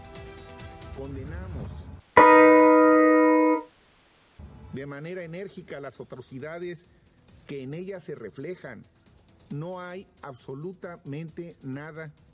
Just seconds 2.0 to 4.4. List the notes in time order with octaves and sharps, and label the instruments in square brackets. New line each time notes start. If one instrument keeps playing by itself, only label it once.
[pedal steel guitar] D#4 A#4 B4 B5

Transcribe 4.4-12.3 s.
de manera enérgica las atrocidades que en ellas se reflejan. No hay absolutamente nada